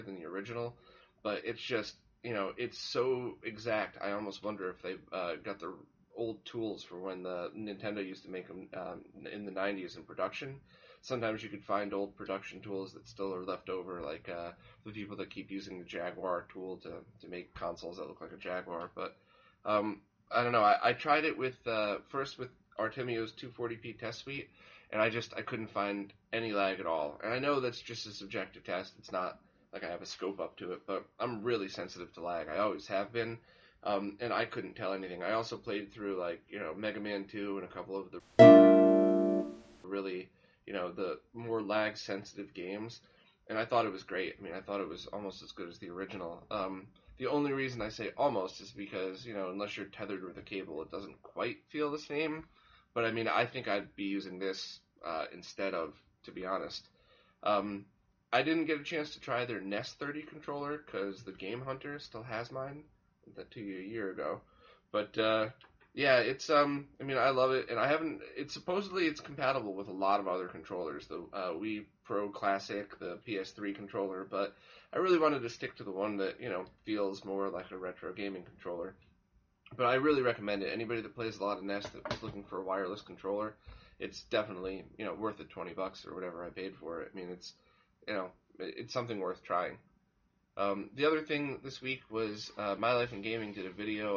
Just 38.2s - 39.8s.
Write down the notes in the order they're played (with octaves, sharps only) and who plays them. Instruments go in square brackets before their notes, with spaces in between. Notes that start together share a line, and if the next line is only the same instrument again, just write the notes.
[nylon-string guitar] G3 A3 D4 F4 A#4 E5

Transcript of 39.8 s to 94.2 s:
really you know the more lag sensitive games, and I thought it was great. I mean, I thought it was almost as good as the original. Um, the only reason I say almost is because you know unless you're tethered with a cable, it doesn't quite feel the same. But I mean, I think I'd be using this uh, instead of, to be honest. Um, I didn't get a chance to try their NES 30 controller because the Game Hunter still has mine. That to you a year ago. But uh, yeah, it's um. I mean, I love it, and I haven't. It's supposedly it's compatible with a lot of other controllers. The uh, Wii Pro Classic, the PS3 controller, but I really wanted to stick to the one that you know feels more like a retro gaming controller. But I really recommend it. Anybody that plays a lot of NES that was looking for a wireless controller, it's definitely you know worth it. Twenty bucks or whatever I paid for it. I mean, it's you know it's something worth trying. Um, the other thing this week was uh, My Life in Gaming did a video